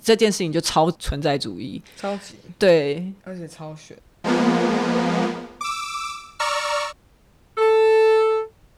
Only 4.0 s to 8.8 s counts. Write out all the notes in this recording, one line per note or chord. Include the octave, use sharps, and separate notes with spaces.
F3 G#3 A#3 B3
D6 E6
D5 A#5 C#6 E6 F6
A4